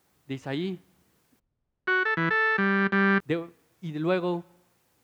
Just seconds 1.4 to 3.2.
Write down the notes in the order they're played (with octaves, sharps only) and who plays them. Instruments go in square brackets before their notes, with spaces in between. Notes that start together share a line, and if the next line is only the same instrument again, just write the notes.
[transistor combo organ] F#4
A4
E3
A4
G3
G3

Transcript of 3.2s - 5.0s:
y luego